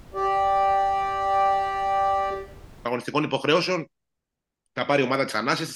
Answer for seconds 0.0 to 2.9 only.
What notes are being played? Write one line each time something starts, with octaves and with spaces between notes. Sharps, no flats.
G4 D5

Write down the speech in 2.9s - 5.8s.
αγωνιστικών υποχρεώσεων θα πάρει η ομάδα της Ανάσης,